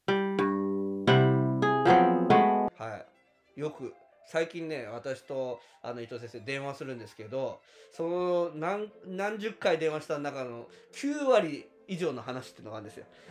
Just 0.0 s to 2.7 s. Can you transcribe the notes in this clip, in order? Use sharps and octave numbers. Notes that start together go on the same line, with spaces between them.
G3
G2
C3 G3 E4 F#5
G#4
F3 F#3 B3 C4
G#3 A3 B3 F#4